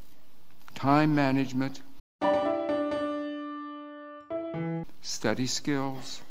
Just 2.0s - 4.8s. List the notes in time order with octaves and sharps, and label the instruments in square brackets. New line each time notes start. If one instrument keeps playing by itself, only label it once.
[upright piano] D4 [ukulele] G4 D5 G5 B5
[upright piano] D4
E4
D4
D4
E4
E3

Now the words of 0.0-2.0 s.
time management,